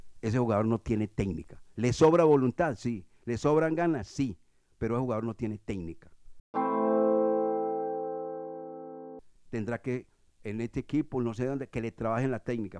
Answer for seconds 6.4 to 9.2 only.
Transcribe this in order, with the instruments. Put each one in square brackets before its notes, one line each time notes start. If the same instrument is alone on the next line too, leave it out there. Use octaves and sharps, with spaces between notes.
[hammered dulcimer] E3 A3 C4 C5